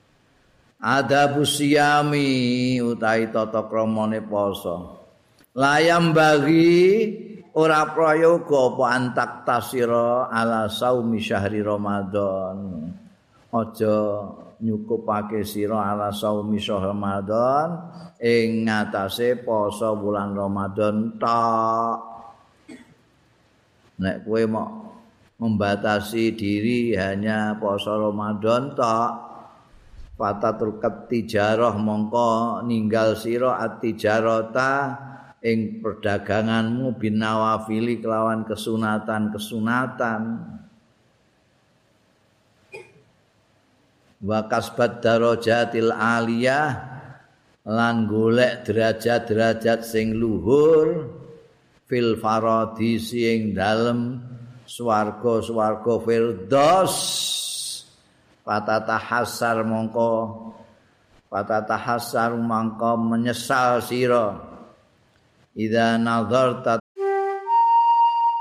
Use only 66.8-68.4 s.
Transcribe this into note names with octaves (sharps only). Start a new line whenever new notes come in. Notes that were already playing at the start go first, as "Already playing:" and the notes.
G4
A#5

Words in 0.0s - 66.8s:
Ada busiami utai tata kramane poso layam bagi ora prayoga apa antak tasira ala saumi syahri ramadan. Aja nyukupake sira ala saumi syahri ramadan ing ngatasé poso bulan ramadan tok. Nek kowe mau membatasi diri hanya poso ramadan tok fatatul tijarah mongko ninggal sira at-tijarata ing perdaganganmu binawafili kelawan kesunatan-kesunatan. Wa kasbat darajatil aliyah lan golek derajat-derajat sing luhur. Fil faradisi ing dalem swarga-swarga firdaus patata hasar mongko patata hasar mongko menyesal sira Ida nazarta